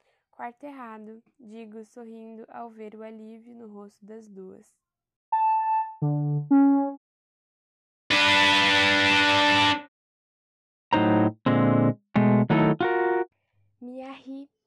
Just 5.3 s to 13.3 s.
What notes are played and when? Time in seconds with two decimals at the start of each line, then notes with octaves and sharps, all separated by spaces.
5.32 A5
6.02 D3
6.51 C#4
8.11 D4 B4
10.93 A2 F#3 D#4 C5 A#5
11.46 A#2 D3 G#3 C4
12.16 B2 G#3 A3
12.50 D#3 F#3 A3 D#4 E4 A4
12.81 F4 F#4 A#4